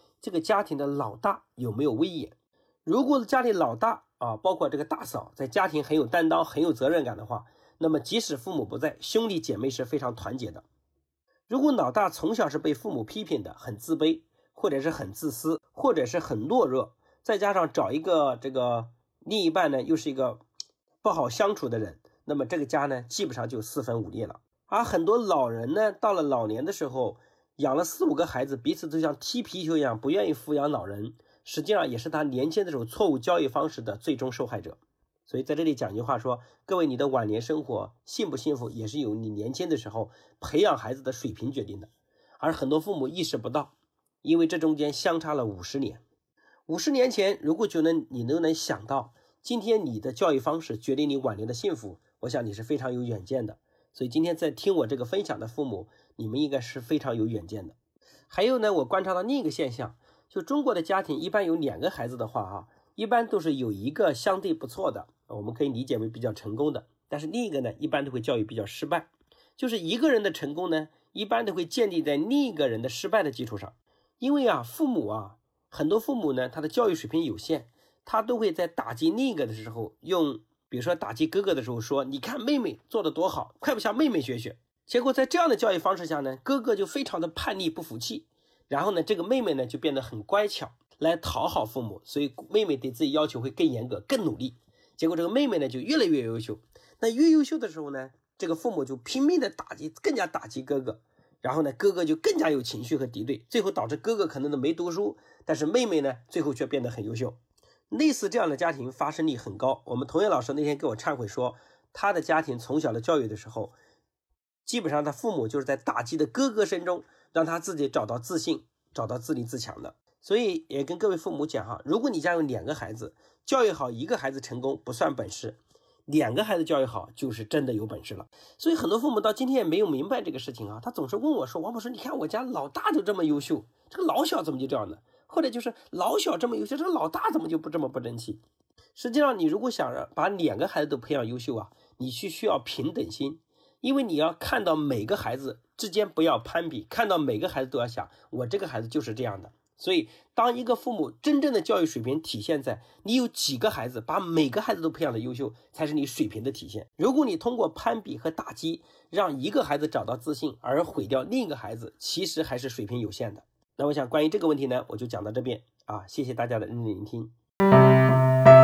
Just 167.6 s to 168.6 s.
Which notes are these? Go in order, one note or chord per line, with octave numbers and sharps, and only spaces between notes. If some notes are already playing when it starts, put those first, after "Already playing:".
Already playing: G3
C3
C3
C3 E5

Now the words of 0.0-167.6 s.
这个家庭的老大有没有威严。如果家里老大啊，包括这个大嫂，在家庭很有担当、很有责任感的话，那么即使父母不在，兄弟姐妹是非常团结的。如果老大从小是被父母批评的，很自卑。或者是很自私，或者是很懦弱，再加上找一个这个另一半呢，又是一个不好相处的人，那么这个家呢，基本上就四分五裂了。而很多老人呢，到了老年的时候，养了四五个孩子，彼此都像踢皮球一样，不愿意抚养老人，实际上也是他年轻的时候错误教育方式的最终受害者。所以在这里讲句话说，各位，你的晚年生活幸不幸福，也是由你年轻的时候培养孩子的水平决定的，而很多父母意识不到。因为这中间相差了五十年，五十年前如果就能你都能想到，今天你的教育方式决定你晚年的幸福，我想你是非常有远见的。所以今天在听我这个分享的父母，你们应该是非常有远见的。还有呢，我观察到另一个现象，就中国的家庭一般有两个孩子的话，啊，一般都是有一个相对不错的，我们可以理解为比较成功的，但是另一个呢，一般都会教育比较失败。就是一个人的成功呢，一般都会建立在另一个人的失败的基础上。因为啊，父母啊，很多父母呢，他的教育水平有限，他都会在打击另一个的时候，用比如说打击哥哥的时候说：“你看妹妹做的多好，快不向妹妹学学。”结果在这样的教育方式下呢，哥哥就非常的叛逆不服气，然后呢，这个妹妹呢就变得很乖巧，来讨好父母，所以妹妹对自己要求会更严格、更努力。结果这个妹妹呢就越来越优秀，那越优秀的时候呢，这个父母就拼命的打击，更加打击哥哥。然后呢，哥哥就更加有情绪和敌对，最后导致哥哥可能都没读书，但是妹妹呢，最后却变得很优秀。类似这样的家庭发生率很高。我们童言老师那天给我忏悔说，他的家庭从小的教育的时候，基本上他父母就是在打击的哥哥声中，让他自己找到自信，找到自立自强的。所以也跟各位父母讲哈，如果你家有两个孩子，教育好一个孩子成功不算本事。两个孩子教育好，就是真的有本事了。所以很多父母到今天也没有明白这个事情啊。他总是问我说：“王博士，你看我家老大就这么优秀，这个老小怎么就这样呢？或者就是老小这么优秀，这个老大怎么就不这么不争气？”实际上，你如果想把两个孩子都培养优秀啊，你去需要平等心，因为你要看到每个孩子之间不要攀比，看到每个孩子都要想，我这个孩子就是这样的。所以，当一个父母真正的教育水平体现在你有几个孩子，把每个孩子都培养的优秀，才是你水平的体现。如果你通过攀比和打击让一个孩子找到自信，而毁掉另一个孩子，其实还是水平有限的。那我想关于这个问题呢，我就讲到这边啊，谢谢大家的认真聆听。